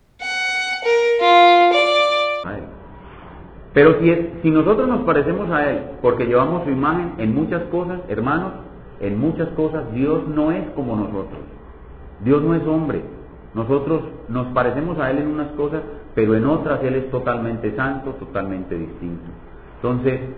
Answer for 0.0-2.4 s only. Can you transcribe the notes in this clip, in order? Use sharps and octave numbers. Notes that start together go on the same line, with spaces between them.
F#5
A#4
F4
D5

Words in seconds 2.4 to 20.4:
a Él. Pero si, si nosotros nos parecemos a Él porque llevamos su imagen en muchas cosas, hermanos, en muchas cosas Dios no es como nosotros. Dios no es hombre. Nosotros nos parecemos a Él en unas cosas, pero en otras Él es totalmente santo, totalmente distinto. Entonces,